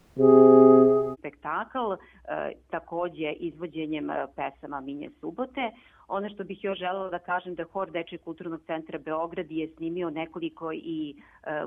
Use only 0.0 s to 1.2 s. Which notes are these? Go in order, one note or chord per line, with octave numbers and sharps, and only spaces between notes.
C3 G#4